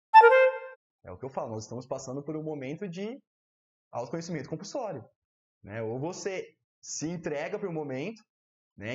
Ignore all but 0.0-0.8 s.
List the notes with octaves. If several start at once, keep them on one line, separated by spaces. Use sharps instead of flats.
A5
A#4
C5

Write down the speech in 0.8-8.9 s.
É o que eu falo, nós estamos passando por um momento de autoconhecimento compulsório. Né? Ou você se entrega para o momento, né?